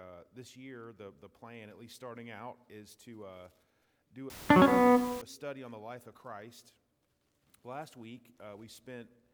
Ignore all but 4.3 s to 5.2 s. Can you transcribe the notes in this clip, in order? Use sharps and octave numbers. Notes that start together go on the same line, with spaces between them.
D4
F#3
C#4
B3